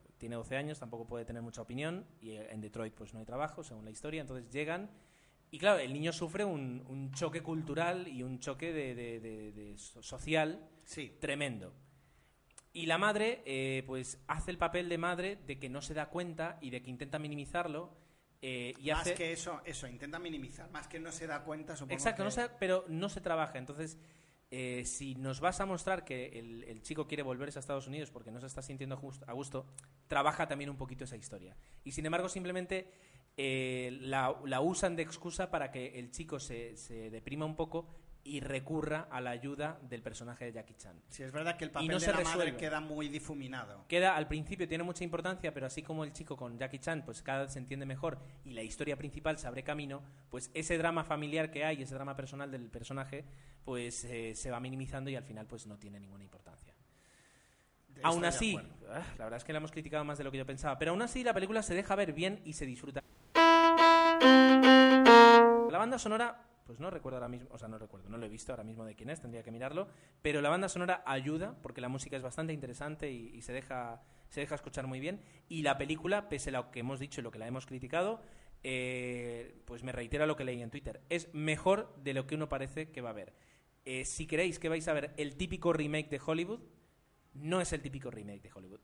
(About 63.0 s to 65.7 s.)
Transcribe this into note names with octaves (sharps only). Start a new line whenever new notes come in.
E4
E4
C4
C4
A#3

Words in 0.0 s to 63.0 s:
tiene 12 años, tampoco puede tener mucha opinión y en Detroit pues no hay trabajo, según la historia, entonces llegan y claro, el niño sufre un, un choque cultural y un choque de, de- de- de so- social Sí, tremendo. Y la madre, eh, pues, hace el papel de madre de que no se da cuenta y de que intenta minimizarlo. Eh, y más hace... que eso, eso, intenta minimizar, más que no se da cuenta, supongo Exacto, que- no se- pero no se trabaja. Entonces, eh, si nos vas a mostrar que el, el chico quiere volverse a Estados Unidos porque no se está sintiendo a gusto, trabaja también un poquito esa historia. Y sin embargo, simplemente eh, la, la usan de excusa para que el chico se, se deprima un poco y recurra a la ayuda del personaje de Jackie Chan. Sí, es verdad que el Y papel no de se la madre queda muy difuminado. Queda, al principio tiene mucha importancia, pero así como el chico con Jackie Chan, pues cada vez se entiende mejor y la historia principal se abre camino, pues ese drama familiar que hay, ese drama personal del personaje, pues eh, se va minimizando y al final pues no tiene ninguna importancia. Estoy aún así, ah, la verdad es que la hemos criticado más de lo que yo pensaba, pero aún así la película se deja ver bien y se disfruta.